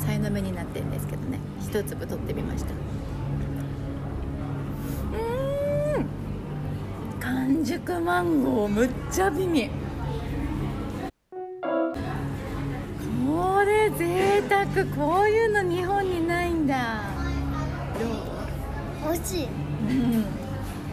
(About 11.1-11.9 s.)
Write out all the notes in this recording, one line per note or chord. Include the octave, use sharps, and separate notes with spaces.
F#4
C4 E4 C#5 D5 F5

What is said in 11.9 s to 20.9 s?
これ贅沢こういうの日本にないんだ。美味しい。うん。